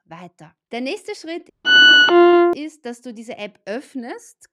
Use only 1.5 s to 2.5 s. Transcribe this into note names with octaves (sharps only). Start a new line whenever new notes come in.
F#6
F4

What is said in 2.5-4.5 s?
ist, dass du diese App öffnest,